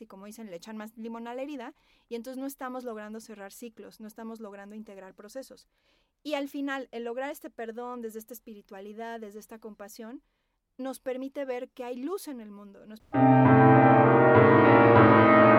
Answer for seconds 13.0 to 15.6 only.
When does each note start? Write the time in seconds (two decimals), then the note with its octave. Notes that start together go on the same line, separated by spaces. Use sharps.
13.14 C3 D4 A4 D#5 G5
13.45 A2
13.75 A#2
14.05 D#4 F#4 A#4
14.35 A2
14.65 A#2
14.95 A2 A3 C4 D#4
15.41 A#2